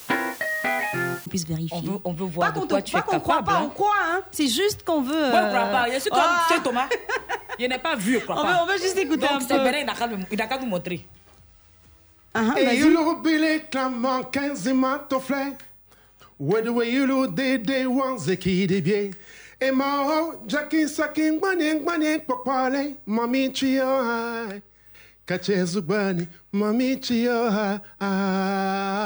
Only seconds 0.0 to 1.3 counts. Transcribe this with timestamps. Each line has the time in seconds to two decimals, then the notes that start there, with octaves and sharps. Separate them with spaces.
0.10 C4 E4 F4 A#4 B4 C#5
0.41 D#5
0.64 B3 G#4 B4 E5 G5
0.79 D#5 F#5 G#5
0.93 C3 F3 F4